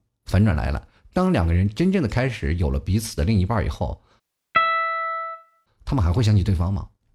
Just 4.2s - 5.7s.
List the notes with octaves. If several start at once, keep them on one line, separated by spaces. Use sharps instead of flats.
E5